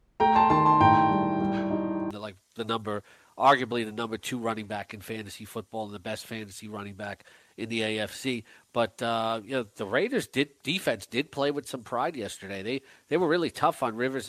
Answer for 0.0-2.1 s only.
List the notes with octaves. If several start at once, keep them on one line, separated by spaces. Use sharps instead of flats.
A3 G5 A#5
A5 C6
D#3 A5 C6
A5 C6
A2 G5 A#5
G3
G3
D#4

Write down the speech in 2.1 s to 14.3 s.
the, like the number, arguably the number two running back in fantasy football and the best fantasy running back in the AFC. But uh, you know the Raiders did defense did play with some pride yesterday. They they were really tough on Rivers